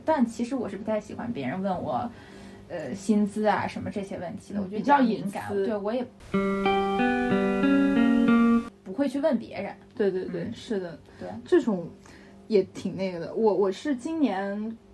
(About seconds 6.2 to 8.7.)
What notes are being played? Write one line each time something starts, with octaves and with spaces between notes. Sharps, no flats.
G3
G4
B3
G3
C#4
A#3
A#3